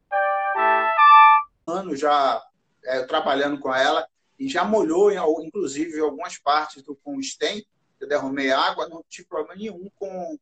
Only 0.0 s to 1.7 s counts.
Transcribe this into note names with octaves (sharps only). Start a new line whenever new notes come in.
D5 G5
A3 E4 G4 E5 A5
A5 D6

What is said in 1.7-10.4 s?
ano já é, trabalhando com ela e já molhou, inclusive, algumas partes do com o stem. Eu derramei água, não tive problema nenhum com,